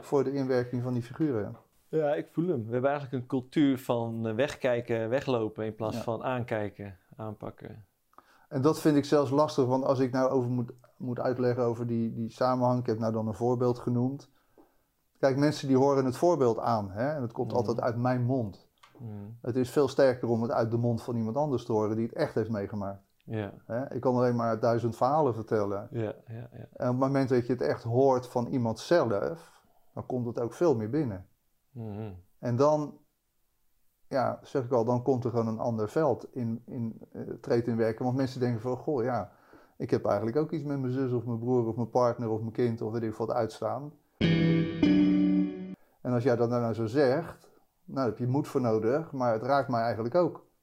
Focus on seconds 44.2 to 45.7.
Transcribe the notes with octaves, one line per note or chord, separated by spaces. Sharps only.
G2 E3
F#3 D4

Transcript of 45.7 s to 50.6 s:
En als jij dat nou zo zegt, Nou, daar heb je moed voor nodig, maar het raakt mij eigenlijk ook.